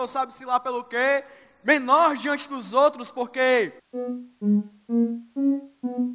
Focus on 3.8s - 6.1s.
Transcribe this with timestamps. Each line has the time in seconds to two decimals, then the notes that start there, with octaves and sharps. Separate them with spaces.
3.93 B3
4.41 G#3
4.89 A#3
5.36 C#4
5.83 B3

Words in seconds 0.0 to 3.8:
ou sabe-se lá pelo quê, menor diante dos outros, porque